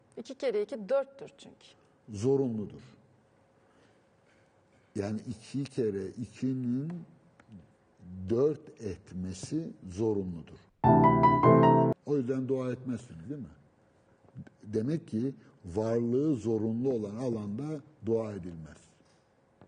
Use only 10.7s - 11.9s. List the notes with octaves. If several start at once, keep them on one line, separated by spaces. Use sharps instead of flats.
D2 C3 E3 A5
B5
B5
C3 E3 A3 C4 C6
A#5